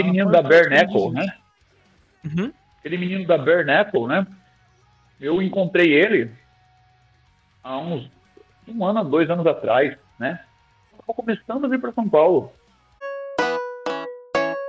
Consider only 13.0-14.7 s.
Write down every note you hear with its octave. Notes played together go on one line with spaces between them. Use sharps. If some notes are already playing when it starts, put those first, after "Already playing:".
Already playing: C#5
E3 B3 B4
E3 C#4
E3 C#4 C#5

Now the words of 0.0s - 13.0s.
Ah, menino da Knuckle, gente. né? Uhum. Aquele menino da Bare Knuckle, né? Eu encontrei ele há uns um ano, dois anos atrás, né? Estava começando a vir para São Paulo.